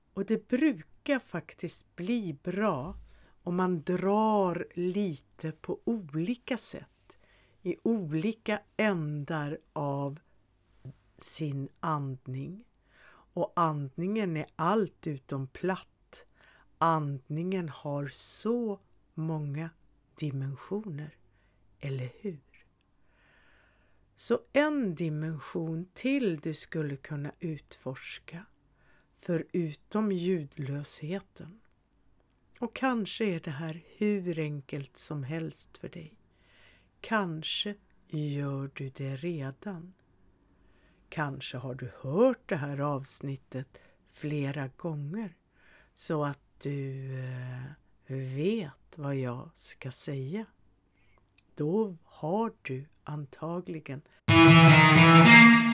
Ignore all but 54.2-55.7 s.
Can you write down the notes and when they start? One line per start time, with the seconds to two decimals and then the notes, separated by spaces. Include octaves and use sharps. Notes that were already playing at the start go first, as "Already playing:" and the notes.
54.29 E3
54.48 E3
54.68 D#3
54.96 E3
55.25 A#3